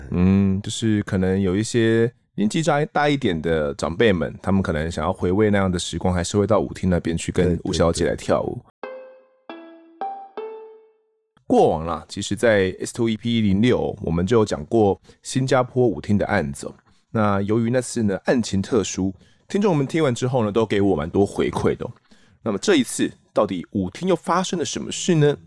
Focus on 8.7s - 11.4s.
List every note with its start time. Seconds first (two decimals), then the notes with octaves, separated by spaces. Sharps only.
8.83 C5
9.49 E4
10.01 G5
10.37 A4